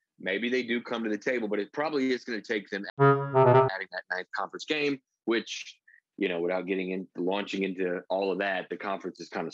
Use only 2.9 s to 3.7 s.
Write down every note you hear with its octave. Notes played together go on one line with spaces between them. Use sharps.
C#3
C3
B2
C3